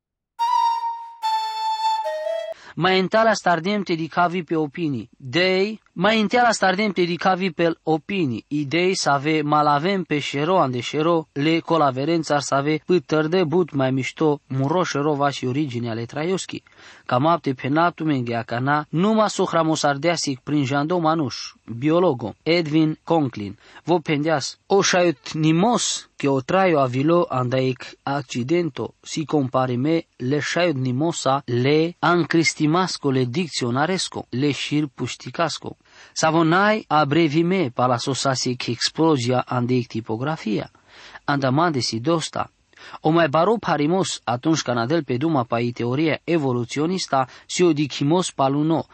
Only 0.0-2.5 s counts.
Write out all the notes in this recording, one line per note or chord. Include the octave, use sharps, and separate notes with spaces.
A#5
B5
A#5
A5
D#5
E5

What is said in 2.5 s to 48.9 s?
Mai întâi stardem te dicavi pe opinii. Dei, mai întâi stardem te dicavi pe opinii. Idei să ave malavem pe șero ande șero, le colaverența să ave pătăr de but mai mișto muro șero va și origine ale traioschi. Cam apte pe natu menghea cana, numai sohramos ardeasic prin jando manuș, biologo, Edwin Conklin, vo pendeas, o șaiut nimos que o traio avilo andaic accidento, si comparime le șaiut nimosa le ancristimasco le dicționaresco, le șir pușticasco. Savonai abrevime pala sosasic explozia andeic tipografia. Andamandesi dosta, o mai baro parimos atunci canadel pe duma pai teoria evoluționista si o dichimos paluno,